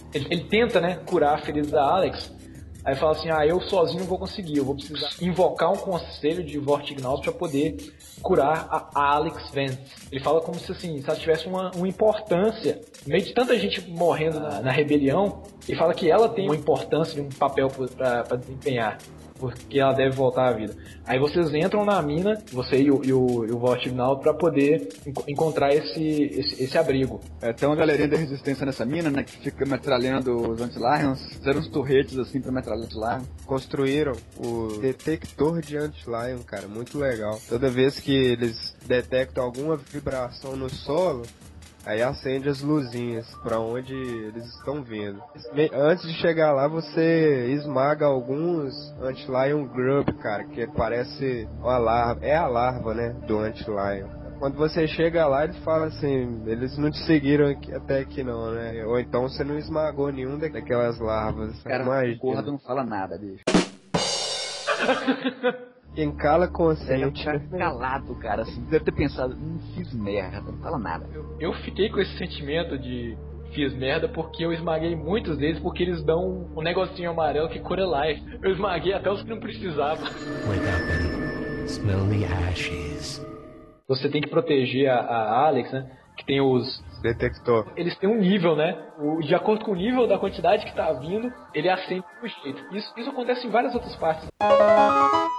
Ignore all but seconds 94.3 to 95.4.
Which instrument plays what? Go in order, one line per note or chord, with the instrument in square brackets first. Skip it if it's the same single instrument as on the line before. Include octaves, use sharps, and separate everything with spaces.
[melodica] G#3 [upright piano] G#5
[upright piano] C#5
[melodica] G#3 [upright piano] D#5
[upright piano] E5
[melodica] C#4 [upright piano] G#5
[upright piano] D#6
[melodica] G#4
[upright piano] C#6
[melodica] E4 [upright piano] B5